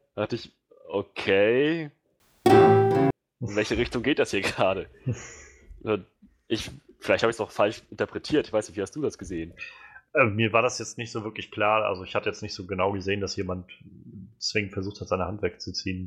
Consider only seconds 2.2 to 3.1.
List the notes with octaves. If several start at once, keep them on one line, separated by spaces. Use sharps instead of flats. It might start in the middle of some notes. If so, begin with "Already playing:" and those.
F#4
A2 E3 G4
C#3 E3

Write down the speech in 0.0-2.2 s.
Da dachte ich, okay,